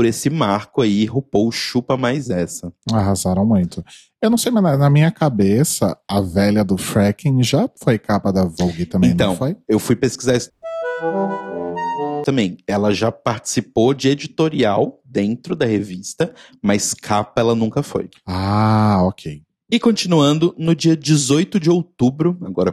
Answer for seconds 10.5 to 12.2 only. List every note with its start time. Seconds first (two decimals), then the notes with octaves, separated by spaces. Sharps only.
10.64 E5
10.83 B4
10.99 E3
11.11 G3
11.29 B4
11.46 F2
11.76 A#5
11.95 D3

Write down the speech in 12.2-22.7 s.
também. Ela já participou de editorial dentro da revista, mas capa ela nunca foi. Ah, ok. E continuando, no dia 18 de outubro, agora